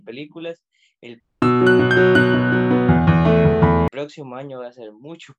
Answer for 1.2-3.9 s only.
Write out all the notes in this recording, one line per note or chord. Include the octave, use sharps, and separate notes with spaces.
B2 E6
F#3
F#6
B2
G6
F#3
B2 F#6
B2
F#3
B3
E2
E2
A3
E2
E2 B5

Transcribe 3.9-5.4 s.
próximo año va a ser mucho